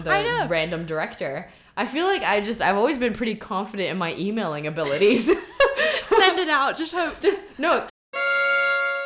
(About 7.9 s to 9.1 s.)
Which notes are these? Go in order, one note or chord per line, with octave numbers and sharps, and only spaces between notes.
C#5 F5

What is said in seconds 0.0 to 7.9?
the random director. I feel like I just, I've always been pretty confident in my emailing abilities. send it out. Just hope. just, no,